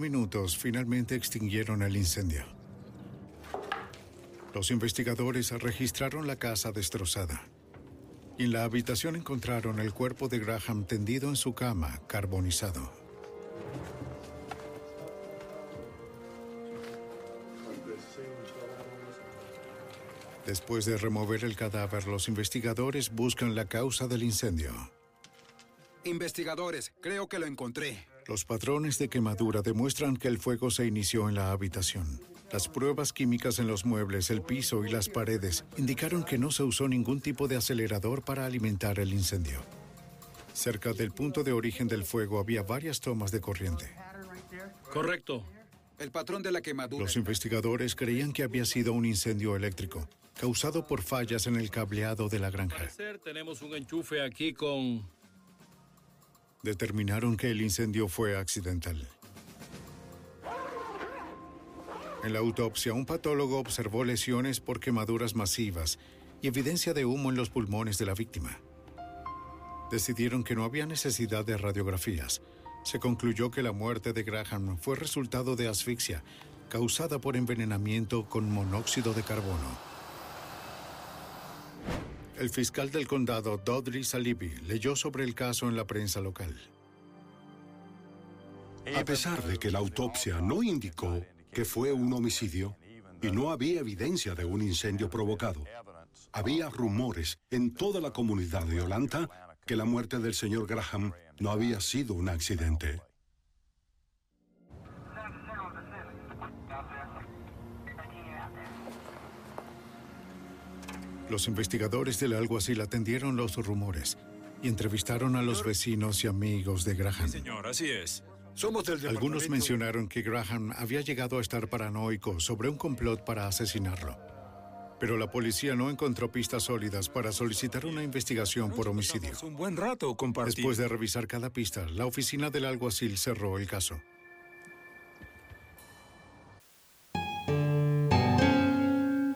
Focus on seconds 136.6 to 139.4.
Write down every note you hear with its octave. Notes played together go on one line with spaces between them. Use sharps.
G#5
D3
D2 G2 B2 G#5 A5
C#4 C5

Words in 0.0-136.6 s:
minutos, finalmente extinguieron el incendio. Los investigadores registraron la casa destrozada. Y en la habitación encontraron el cuerpo de Graham tendido en su cama, carbonizado. Después de remover el cadáver, los investigadores buscan la causa del incendio. Investigadores, creo que lo encontré. Los patrones de quemadura demuestran que el fuego se inició en la habitación. Las pruebas químicas en los muebles, el piso y las paredes indicaron que no se usó ningún tipo de acelerador para alimentar el incendio. Cerca del punto de origen del fuego había varias tomas de corriente. Correcto. El patrón de la quemadura. Los investigadores creían que había sido un incendio eléctrico, causado por fallas en el cableado de la granja. Parecer, tenemos un enchufe aquí con... Determinaron que el incendio fue accidental. En la autopsia, un patólogo observó lesiones por quemaduras masivas y evidencia de humo en los pulmones de la víctima. Decidieron que no había necesidad de radiografías, Se concluyó que la muerte de Graham fue resultado de asfixia, causada por envenenamiento con monóxido de carbono. El fiscal del condado, Dodry Salibi, leyó sobre el caso en la prensa local. A pesar de que la autopsia no indicó que fue un homicidio y no había evidencia de un incendio provocado, había rumores en toda la comunidad de Olanta que la muerte del señor Graham no había sido un accidente. Los investigadores del alguacil atendieron los rumores y entrevistaron a los vecinos y amigos de Graham. Señor, así es. Somos del Algunos mencionaron que Graham había llegado a estar paranoico sobre un complot para asesinarlo. Pero la policía no encontró pistas sólidas para solicitar una investigación por homicidio. Un buen rato compartiendo. Después de revisar cada pista, la oficina del alguacil cerró el caso.